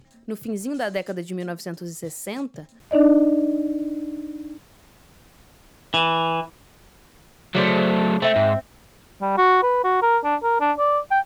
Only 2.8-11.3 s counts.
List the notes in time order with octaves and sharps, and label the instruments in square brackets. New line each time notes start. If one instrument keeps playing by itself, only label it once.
[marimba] D4 D#4 D5 D#5
[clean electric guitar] E3
[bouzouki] C#3 D4 C5 [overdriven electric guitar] F#3 A3
[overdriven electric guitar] A3 [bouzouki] C4 E5
[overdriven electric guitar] G#2
[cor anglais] G3
F#4
B4
F#4
A#4
D4
A#4
D4
D5
G5